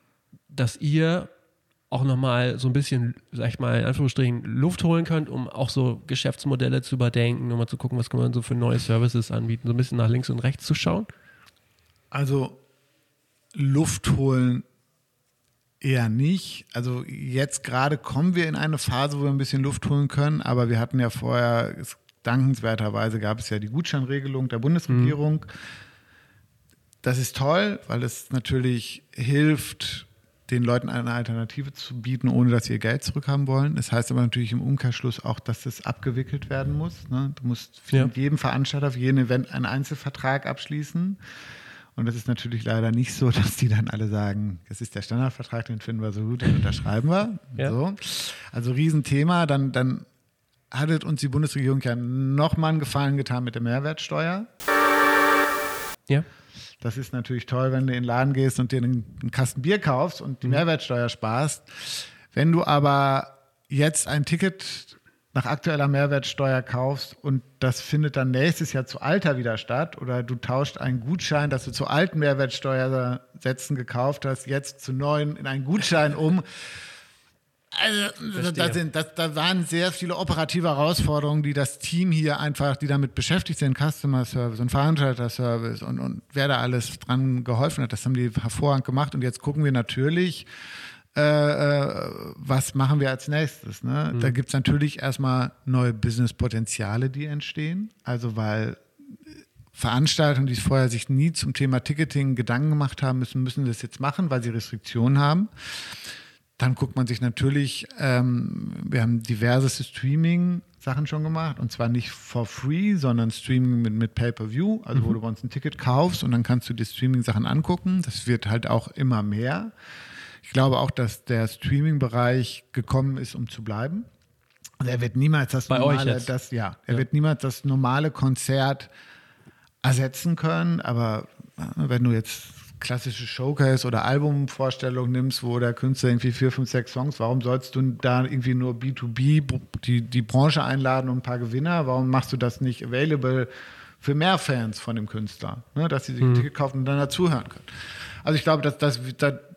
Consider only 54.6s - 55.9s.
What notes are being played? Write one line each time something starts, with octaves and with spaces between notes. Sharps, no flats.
D4 G4 A4 A#4 C#5 D5